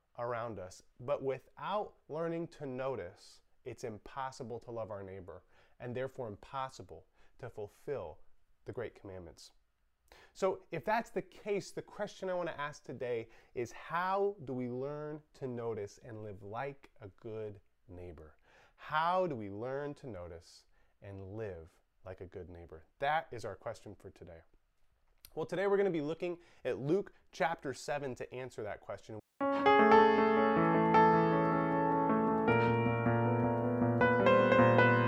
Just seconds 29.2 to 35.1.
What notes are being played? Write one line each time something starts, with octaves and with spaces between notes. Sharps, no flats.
C#4
C#4
G#4
A3
A4
A3
A3
C#4
E3
A3
E3 A4
E3
C#4
C#4
C#4
C#4
A3
A3
A#2 A#4
A#2
A#2
A#2
B3
A#2
B3
A#2
A#2 B4
G3
C5
B3
C5
A#2
B3 B4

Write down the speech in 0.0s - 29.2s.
around us. But without learning to notice, it's impossible to love our neighbor and therefore impossible to fulfill the great commandments. So, if that's the case, the question I want to ask today is how do we learn to notice and live like a good neighbor? How do we learn to notice and live like a good neighbor? That is our question for today. Well, today we're going to be looking at Luke chapter 7 to answer that question,